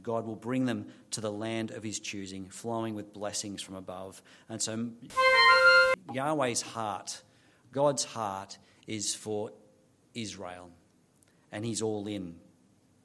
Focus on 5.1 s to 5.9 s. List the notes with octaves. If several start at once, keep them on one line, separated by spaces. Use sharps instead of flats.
C5 C6
A#4 C6
C5 F6
F6